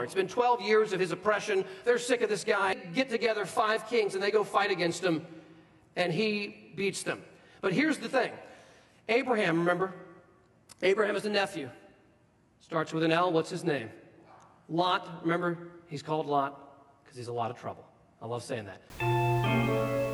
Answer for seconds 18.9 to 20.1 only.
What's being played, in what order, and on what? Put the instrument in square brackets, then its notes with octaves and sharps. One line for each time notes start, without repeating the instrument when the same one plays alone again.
[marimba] B2 [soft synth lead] F4 [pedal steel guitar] A5
[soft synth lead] A3 [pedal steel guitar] A#3 C#4 G4
[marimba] C#4 A4 [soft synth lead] C#5 [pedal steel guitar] E5